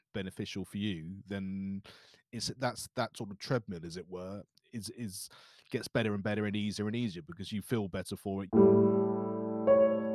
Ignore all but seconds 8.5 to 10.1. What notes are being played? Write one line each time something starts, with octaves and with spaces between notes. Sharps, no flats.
A2 G3
C#5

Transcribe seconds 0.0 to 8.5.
beneficial for you, then it's that's that sort of treadmill, as it were, is is gets better and better and easier and easier because you feel better for it.